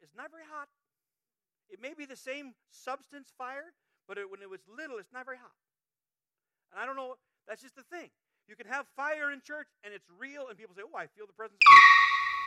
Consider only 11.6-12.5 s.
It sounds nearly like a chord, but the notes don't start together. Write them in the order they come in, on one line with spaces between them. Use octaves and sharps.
D7 C#6 B6 A#6